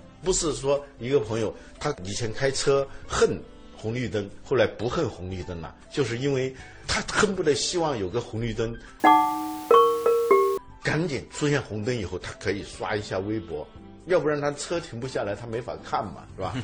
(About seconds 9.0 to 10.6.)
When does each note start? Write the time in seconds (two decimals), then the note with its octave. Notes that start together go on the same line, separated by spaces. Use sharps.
9.04 D#4 F#5 A5 D6
9.71 A#4 C#6
10.06 A#4
10.31 G4